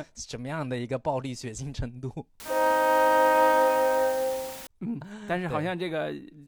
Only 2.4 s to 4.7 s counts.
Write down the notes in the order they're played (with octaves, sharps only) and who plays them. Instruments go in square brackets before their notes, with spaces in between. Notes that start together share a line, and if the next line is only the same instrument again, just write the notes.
[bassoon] C4 [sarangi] D#4